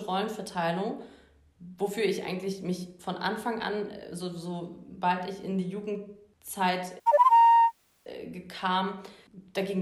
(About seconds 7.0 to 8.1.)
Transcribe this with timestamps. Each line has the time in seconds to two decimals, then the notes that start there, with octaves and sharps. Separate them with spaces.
7.07 A#5
7.13 D5
7.18 B5
7.24 C6
7.30 A#5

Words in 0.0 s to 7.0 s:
Rollenverteilung, wofür ich eigentlich mich von Anfang an, so, sobald ich in die Jugendzeit